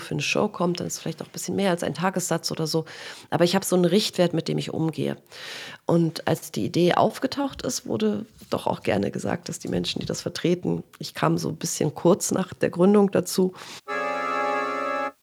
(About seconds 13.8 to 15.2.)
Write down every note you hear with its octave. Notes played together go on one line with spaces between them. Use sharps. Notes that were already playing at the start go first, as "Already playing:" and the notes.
F2 C#4 G#4 C#5 D5 E6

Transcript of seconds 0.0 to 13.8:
für eine Show kommt, dann ist es vielleicht auch ein bisschen mehr als ein Tagessatz oder so. Aber ich habe so einen Richtwert, mit dem ich umgehe. Und als die Idee aufgetaucht ist, wurde doch auch gerne gesagt, dass die Menschen, die das vertreten, ich kam so ein bisschen kurz nach der Gründung dazu,